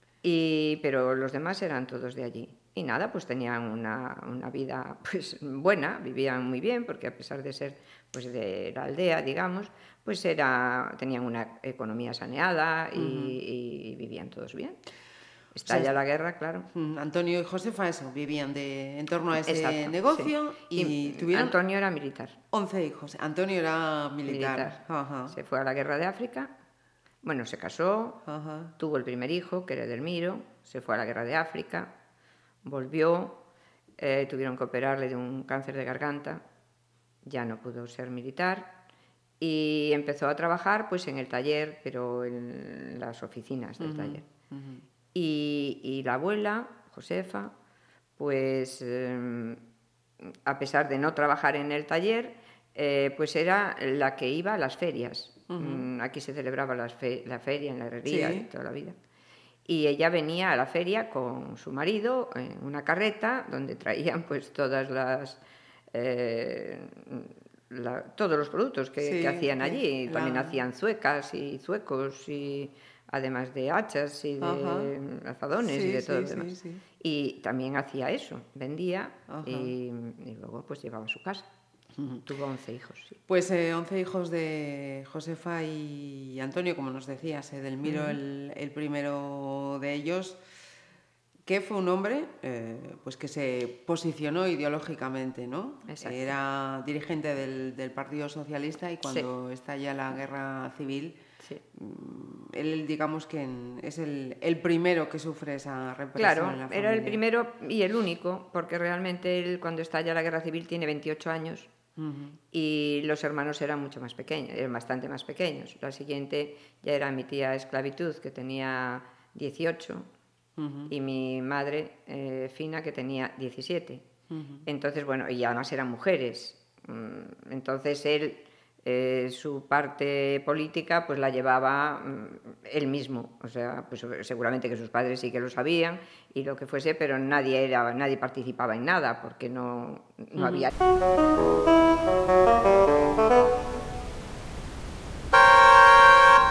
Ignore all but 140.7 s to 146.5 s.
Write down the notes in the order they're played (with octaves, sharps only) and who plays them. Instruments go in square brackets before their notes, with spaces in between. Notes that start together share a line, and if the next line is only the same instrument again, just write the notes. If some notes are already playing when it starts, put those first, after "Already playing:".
[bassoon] F#4
F#3
D#4
E2
E4
F#3
F#3
A#3
G3
D3
A3
B3
[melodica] A#4 C5 C#5 G5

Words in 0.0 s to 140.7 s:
y, pero los demás eran todos de allí. Y nada, pues tenían una, una, vida pues buena, vivían muy bien, porque a pesar de ser pues de la aldea, digamos, pues era, tenían una economía saneada y, uh -huh. y vivían todos bien. Estalla o sea, la guerra, claro. Antonio y Josefa, eso, vivían de, en torno a ese Exacto, negocio sí. y, y, tuvieron... Antonio era militar. 11 hijos. Antonio era militar. militar. Ajá. Se fue a la guerra de África, bueno, se casó, Ajá. tuvo el primer hijo, que era Edelmiro, se fue a la guerra de África, volvió, eh, tuvieron que operarle de un cáncer de garganta, ya no pudo ser militar y empezó a trabajar pues en el taller, pero en las oficinas del uh -huh. taller. Uh -huh. Y, y la abuela, Josefa, pues eh, a pesar de no trabajar en el taller, eh, pues era la que iba a las ferias. Uh -huh. Aquí se celebraba las fe la feria en la herrería sí. toda la vida. Y ella venía a la feria con su marido en una carreta donde traían pues todas las... Eh, la, todos los productos que, sí, que hacían allí. La... También hacían zuecas y zuecos y además de hachas y de Ajá. azadones sí, y de todo sí, lo demás. Sí, y también hacía eso, vendía y, y, luego pues llevaba a su casa. Uh -huh. Tuvo 11 hijos. Pues eh, 11 hijos de Josefa y Antonio, como nos decías, eh, Delmiro, uh -huh. el, el, primero de ellos, que fue un hombre eh, pues que se posicionó ideológicamente, ¿no? Exacto. Era dirigente del, del, Partido Socialista y cuando estalla la guerra civil, Sí. Él, digamos que es el, el, primero que sufre esa represión. Claro, en la era el primero y el único, porque realmente él, cuando estalla la guerra civil, tiene 28 años uh -huh. y los hermanos eran mucho más pequeños, eran bastante más pequeños. La siguiente ya era mi tía Esclavitud, que tenía 18, uh -huh. y mi madre eh, Fina, que tenía 17. Uh -huh. Entonces, bueno, y además eran mujeres. Mm, entonces él eh, su parte política pues la llevaba mm, él mismo, o sea, pues seguramente que sus padres sí que lo sabían y lo que fuese, pero nadie era, nadie participaba en nada porque no, no había